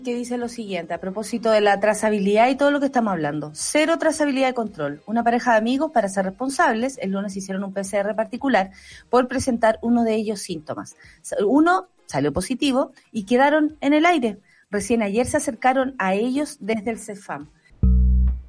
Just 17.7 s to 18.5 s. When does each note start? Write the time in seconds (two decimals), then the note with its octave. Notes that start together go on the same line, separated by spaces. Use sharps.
17.83 B1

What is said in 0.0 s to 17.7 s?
que dice lo siguiente, a propósito de la trazabilidad y todo lo que estamos hablando. Cero trazabilidad de control. Una pareja de amigos, para ser responsables, el lunes hicieron un PCR particular por presentar uno de ellos síntomas. Uno salió positivo y quedaron en el aire. Recién ayer se acercaron a ellos desde el CEFAM.